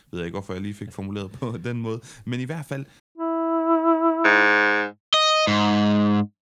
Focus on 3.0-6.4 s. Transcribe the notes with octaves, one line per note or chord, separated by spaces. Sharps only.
E4
G#2
D#5
G#2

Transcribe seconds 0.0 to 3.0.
Ved jeg ikke, hvorfor jeg lige fik formuleret på den måde. Men i hvert fald,